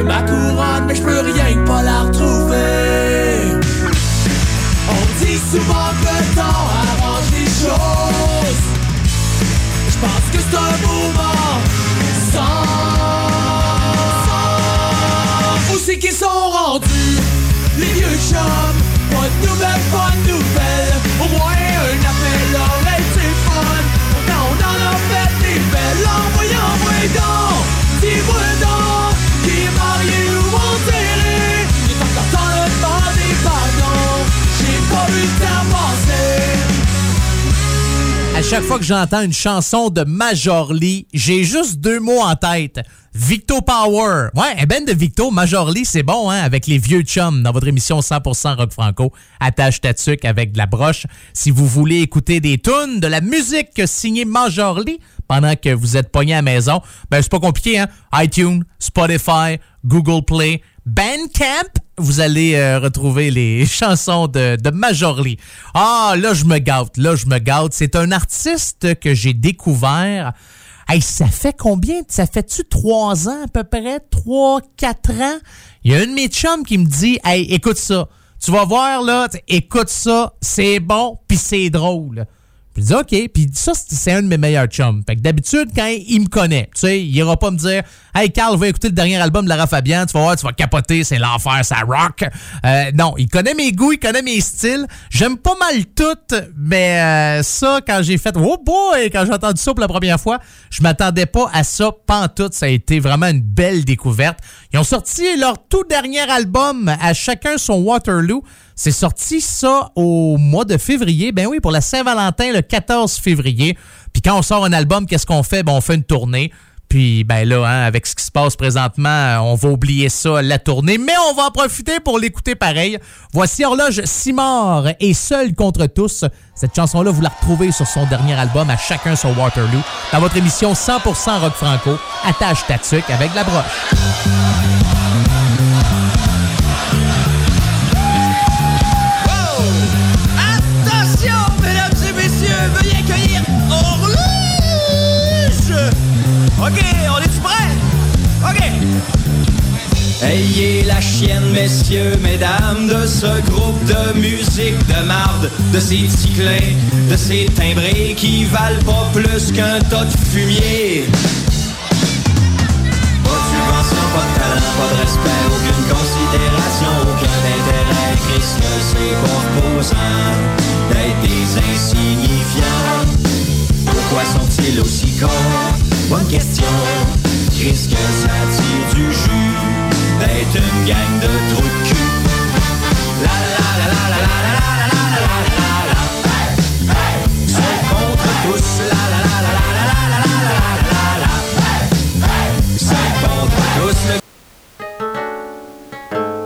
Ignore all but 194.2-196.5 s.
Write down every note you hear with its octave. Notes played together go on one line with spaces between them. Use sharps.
G#4 D#5
A3
C#4 D4 F#4
C#4
G#2 A3